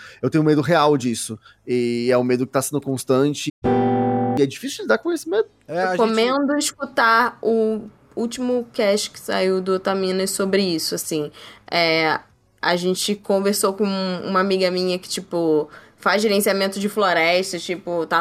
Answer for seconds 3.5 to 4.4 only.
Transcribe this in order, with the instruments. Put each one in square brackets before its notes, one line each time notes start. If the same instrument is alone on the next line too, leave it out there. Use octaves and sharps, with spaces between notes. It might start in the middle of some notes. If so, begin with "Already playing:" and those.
[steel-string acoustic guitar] A#2 G3 B3 G4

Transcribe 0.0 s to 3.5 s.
Eu tenho medo real disso. E é um medo que tá sendo constante.